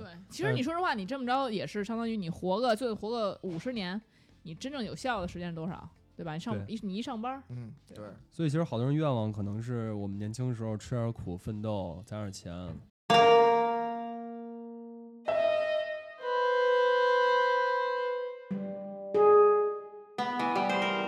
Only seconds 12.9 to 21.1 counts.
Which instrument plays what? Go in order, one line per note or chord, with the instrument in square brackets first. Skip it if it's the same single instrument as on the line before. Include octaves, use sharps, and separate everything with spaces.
[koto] A#3 A#4
[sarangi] D#5 [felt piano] E5
[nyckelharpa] B4 C5
[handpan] G3
G#4
[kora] B3
E3
G3
C5
A#4